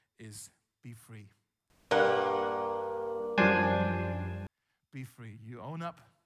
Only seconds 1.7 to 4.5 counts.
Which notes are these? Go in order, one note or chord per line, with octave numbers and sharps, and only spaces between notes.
G2 A#3 F#5
F#2 F3 G3 D4 C5 G#5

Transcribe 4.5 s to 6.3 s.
Be free. You own up,